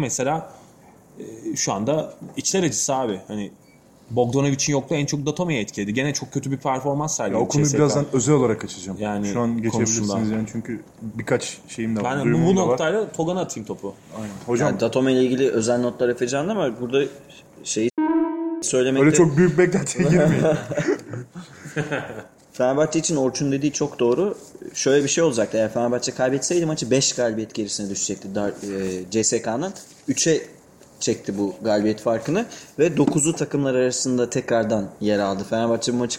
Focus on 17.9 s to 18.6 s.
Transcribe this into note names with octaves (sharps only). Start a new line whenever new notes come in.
D#4
E4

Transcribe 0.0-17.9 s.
mesela e, şu anda içler acısı abi. Hani Bogdanovic'in yokluğu en çok Datome'yi etkiledi. Gene çok kötü bir performans Ya sergiledi. o konuyu birazdan özel olarak açacağım. Yani Şu an geçebilirsiniz konusunda. yani çünkü birkaç şeyim de var. ben bu, noktayla Togan'a atayım topu. Aynen. Hocam Yani Datome ile ilgili özel notlar Efecan'da ama burada şeyi